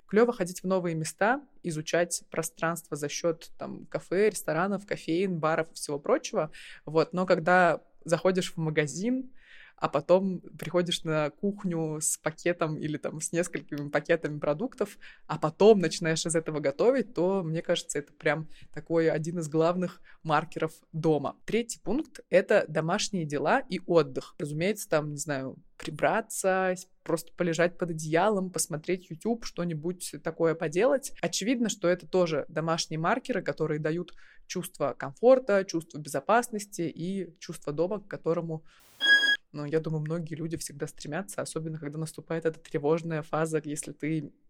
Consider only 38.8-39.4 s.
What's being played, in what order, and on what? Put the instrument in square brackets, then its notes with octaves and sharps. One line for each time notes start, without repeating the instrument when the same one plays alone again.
[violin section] G#6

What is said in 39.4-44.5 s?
ну, я думаю, многие люди всегда стремятся, особенно когда наступает эта тревожная фаза, если ты